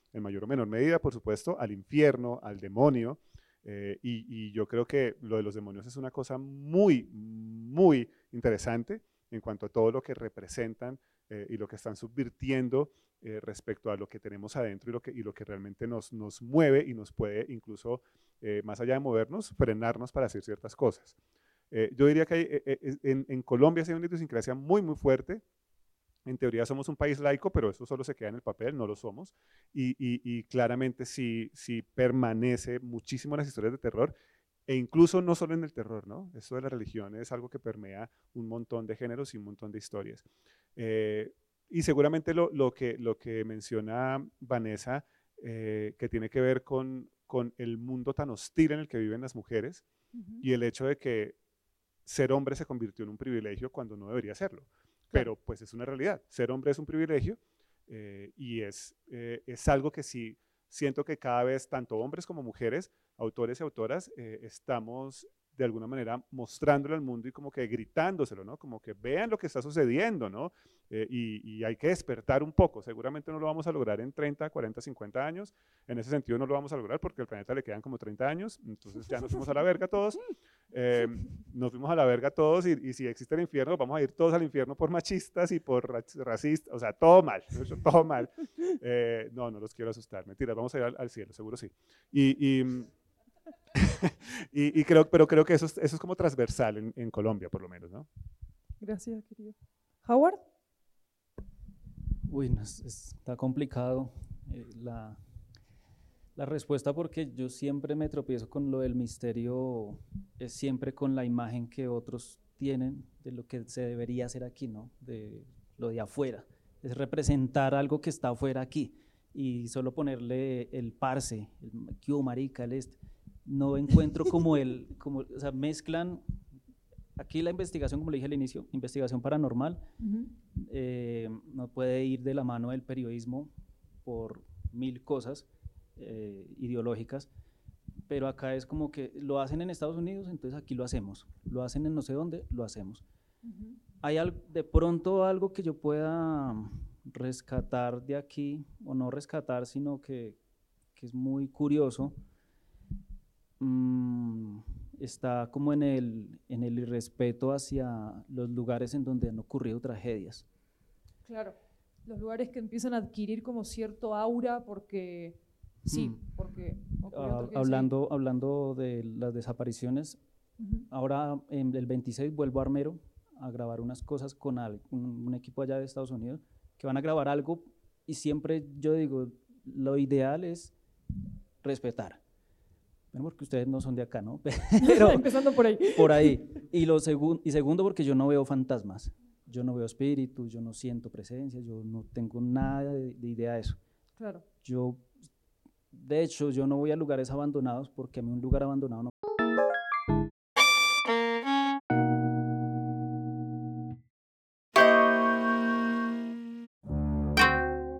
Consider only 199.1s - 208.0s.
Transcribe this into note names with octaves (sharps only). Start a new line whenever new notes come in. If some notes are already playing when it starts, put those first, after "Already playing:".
G#4 A4
A#3 E4 G#4 A#4 E6 A6
G#4 C5 D5 G#5
F5 G#6
D6 C7
G#1 D3 G#3 E4 A5
D6
A#3
C#4
B2 A#3 D#4 F#5
A#3 E4 G4 C5 D#5 C#6 G6
D2
C4 F#4 G5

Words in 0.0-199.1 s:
en mayor o menor medida, por supuesto, al infierno, al demonio. y, y, yo creo que lo de los demonios es una cosa muy, muy interesante en cuanto a todo lo que representan y lo que están subvirtiendo eh, respecto a lo que tenemos adentro y lo que, y lo que realmente nos, nos mueve y nos puede incluso, eh, más allá de movernos, frenarnos para hacer ciertas cosas. Eh, yo diría que hay, en, en, Colombia hay una idiosincrasia muy, muy fuerte. En teoría somos un país laico, pero eso solo se queda en el papel, no lo somos. Y, claramente sí, sí permanece muchísimo en las historias de terror e incluso no solo en el terror, ¿no? Esto de la religión es algo que permea un montón de géneros y un montón de historias. Y seguramente lo, lo, que, lo que menciona Vanessa, eh, que tiene que ver con, con, el mundo tan hostil en el que viven las mujeres y el hecho de que ser hombre se convirtió en un privilegio cuando no debería serlo. Pero pues es una realidad. Ser hombre es un privilegio eh, y es, eh, es algo que sí siento que cada vez tanto hombres como mujeres autores y autoras, estamos de alguna manera mostrándolo al mundo y como que gritándoselo, ¿no? Como que vean lo que está sucediendo, ¿no? Eh, y, hay que despertar un poco. Seguramente no lo vamos a lograr en 30, 40, 50 años. En ese sentido no lo vamos a lograr porque al planeta le quedan como 30 años. Entonces ya nos fuimos a la verga todos. Eh, nos fuimos a la verga todos y, si existe el infierno, vamos a ir todos al infierno por machistas y por racistas. O sea, todo mal. Todo mal. Eh, no, no los quiero asustar. Mentira, vamos a ir al, cielo, seguro sí. y y, creo, pero creo que eso es, eso es como transversal en, en, Colombia, por lo menos, ¿no? Gracias, querido. Howard. Uy, está complicado eh, la, la respuesta porque yo siempre me tropiezo con lo del misterio, es siempre con la imagen que otros tienen de lo que se debería hacer aquí, ¿no? De lo de afuera. Es representar algo que está afuera aquí y solo ponerle el parse, el Q, marica, el este no encuentro como el, como, o sea, mezclan, aquí la investigación, como le dije al inicio, investigación paranormal, eh, no puede ir de la mano del periodismo por mil cosas eh, ideológicas, pero acá es como que lo hacen en Estados Unidos, entonces aquí lo hacemos, lo hacen en no sé dónde, lo hacemos. ¿Hay de pronto algo que yo pueda rescatar de aquí, o no rescatar, sino que, que es muy curioso? Mm, está como en el, en el irrespeto hacia los lugares en donde han ocurrido tragedias. Claro, los lugares que empiezan a adquirir como cierto aura porque... Sí, mm. porque... Ah, hablando, hablando de las desapariciones, ahora en el 26 vuelvo a Armero a grabar unas cosas con un equipo allá de Estados Unidos que van a grabar algo y siempre yo digo, lo ideal es respetar bueno, porque ustedes no son de acá, ¿no? Pero, Empezando por ahí. Por ahí. Y, lo y segundo, porque yo no veo fantasmas. Yo no veo espíritus, yo no siento presencia, yo no tengo nada de, idea de eso. Claro. Yo, de hecho, yo no voy a lugares abandonados porque a mí un lugar abandonado no